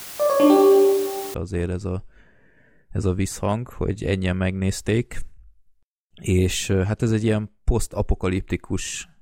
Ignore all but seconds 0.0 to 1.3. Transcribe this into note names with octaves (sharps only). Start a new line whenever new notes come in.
D5
C#5
D4
G4